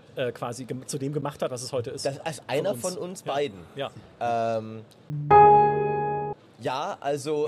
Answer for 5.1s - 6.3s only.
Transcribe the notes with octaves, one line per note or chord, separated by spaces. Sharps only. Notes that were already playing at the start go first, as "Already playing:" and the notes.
Already playing: D3
G#4 G#5